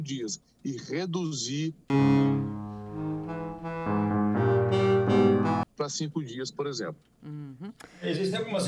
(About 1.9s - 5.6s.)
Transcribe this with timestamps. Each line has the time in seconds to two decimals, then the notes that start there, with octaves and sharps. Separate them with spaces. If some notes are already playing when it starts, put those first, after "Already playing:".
Already playing: C#3
1.98 G#2
2.16 G#2
2.89 D#3
3.26 E3
3.62 E3
3.86 G#2
4.11 G#2
4.34 G2 A#2 G3
4.71 G3
5.07 G#2 B2 G3
5.44 E3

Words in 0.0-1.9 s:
dias e reduzir